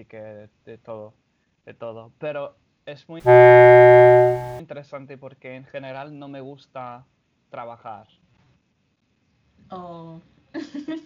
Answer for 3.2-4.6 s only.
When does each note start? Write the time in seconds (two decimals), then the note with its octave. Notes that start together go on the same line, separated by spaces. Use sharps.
3.27 B2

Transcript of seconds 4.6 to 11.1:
interesante porque en general no me gusta trabajar. Oh,